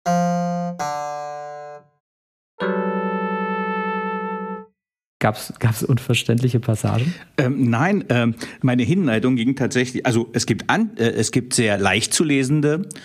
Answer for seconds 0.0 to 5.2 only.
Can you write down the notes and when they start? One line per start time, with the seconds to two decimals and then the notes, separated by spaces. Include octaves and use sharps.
0.06 F3
0.80 D3
2.60 F#3 G3 A4 B4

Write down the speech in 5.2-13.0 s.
Gab es unverständliche Passagen? Ähm, nein, ähm, meine Hinleitung ging tatsächlich. Also es gibt an, äh, es gibt sehr leicht zu lesende